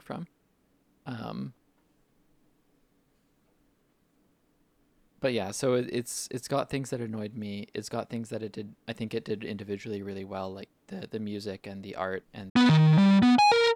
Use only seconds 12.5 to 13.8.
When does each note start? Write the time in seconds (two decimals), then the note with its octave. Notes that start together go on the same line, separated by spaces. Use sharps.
12.56 B3
12.69 D#3
12.98 G3
13.22 B3
13.39 G#5
13.52 A#4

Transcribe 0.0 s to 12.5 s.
from. Um, but yeah, so it, it's it's got things that annoyed me. It's got things that it did. I think it did individually really well. Like the the music and the art and